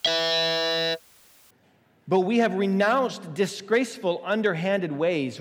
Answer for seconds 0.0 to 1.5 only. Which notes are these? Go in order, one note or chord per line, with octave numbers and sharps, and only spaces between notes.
B4 E5